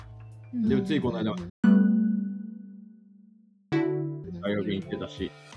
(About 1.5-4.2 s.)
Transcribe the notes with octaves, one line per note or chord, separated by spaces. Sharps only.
G3 A3 B3 F#6
D3 E4 F#4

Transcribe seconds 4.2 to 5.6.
大学に行ってたし、